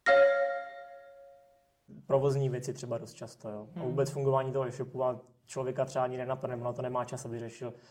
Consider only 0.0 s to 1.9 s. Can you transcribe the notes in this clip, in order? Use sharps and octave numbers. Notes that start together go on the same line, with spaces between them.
C#5 F5 F6 A#6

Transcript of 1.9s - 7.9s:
provozní věci třeba dost často. Jo. Hmm. A vůbec fungování toho e-shopu a člověka třeba ani nenapadne, na to nemá čas, aby řešil